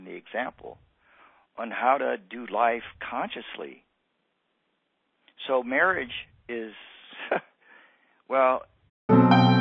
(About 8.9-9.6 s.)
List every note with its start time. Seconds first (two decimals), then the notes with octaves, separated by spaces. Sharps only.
9.09 B2 F#3 C4 A4
9.31 G5